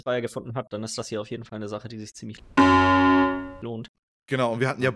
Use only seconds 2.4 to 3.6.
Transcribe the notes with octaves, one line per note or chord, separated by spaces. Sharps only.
F#2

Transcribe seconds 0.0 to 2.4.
Spire gefunden hat, dann ist das hier auf jeden Fall eine Sache, die sich ziemlich